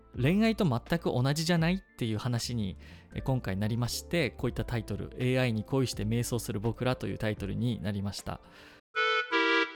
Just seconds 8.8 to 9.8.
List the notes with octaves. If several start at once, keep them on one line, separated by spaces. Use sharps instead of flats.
A4 B4
E4 G4 A#4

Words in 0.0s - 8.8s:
恋愛と全く同じじゃないっていう話に 今回なりましてこういったタイトル AI に恋して瞑想する僕らというタイトルになりました、